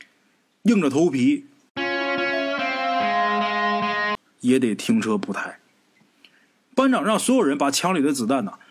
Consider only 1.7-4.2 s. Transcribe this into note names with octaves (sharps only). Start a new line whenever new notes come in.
C#4 F4
E4
F4
C#4
E5
C4 F5
F5
G#3
G#3
G#3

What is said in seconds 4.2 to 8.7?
也得停车补胎。班长让所有人把枪里的子弹呢